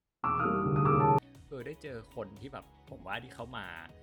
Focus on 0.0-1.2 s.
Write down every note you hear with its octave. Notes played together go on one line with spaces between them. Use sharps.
E1 D6 E6
G3 D#6 F6
D2
D#6
E1 D6 E6
A5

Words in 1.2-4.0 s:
เออได้เจอคนที่แบบผมว่าที่เขามา